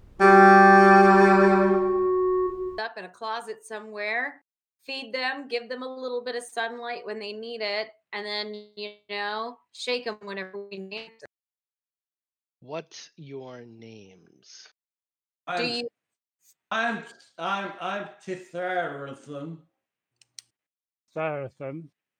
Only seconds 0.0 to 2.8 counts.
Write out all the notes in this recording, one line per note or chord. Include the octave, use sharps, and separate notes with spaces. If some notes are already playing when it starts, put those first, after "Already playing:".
G3 F#4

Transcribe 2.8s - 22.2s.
up in a closet somewhere, feed them, give them a little bit of sunlight when they need it, and then, you know, shake them whenever we need to. What's your names? I'm, Do you I'm I'm I'm Titharathan, Sarathan,